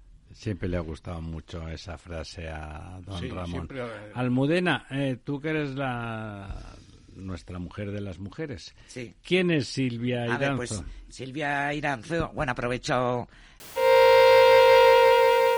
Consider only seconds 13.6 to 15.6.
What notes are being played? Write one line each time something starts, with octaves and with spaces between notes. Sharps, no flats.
A#4 C5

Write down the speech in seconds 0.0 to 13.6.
Siempre le ha gustado mucho esa frase a don Sí, Ramón. siempre, eh, Almudena, eh, tú que eres la nuestra mujer de las mujeres. Sí. ¿Quién es Silvia A ver, Iranzo? pues Silvia Iranzo, bueno, aprovecho